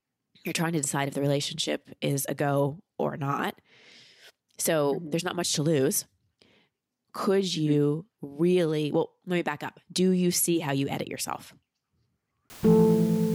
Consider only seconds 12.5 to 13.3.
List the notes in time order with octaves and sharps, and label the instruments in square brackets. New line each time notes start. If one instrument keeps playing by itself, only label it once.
[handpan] E3 F3 A3 A4